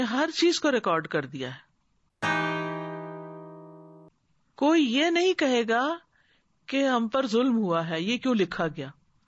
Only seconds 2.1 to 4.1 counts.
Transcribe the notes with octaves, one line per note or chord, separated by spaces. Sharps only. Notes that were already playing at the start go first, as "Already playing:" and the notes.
E3 D#4 G4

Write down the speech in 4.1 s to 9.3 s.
کوئی یہ نہیں کہے گا کہ ہم پر ظلم ہوا ہے، یہ کیوں لکھا گیا؟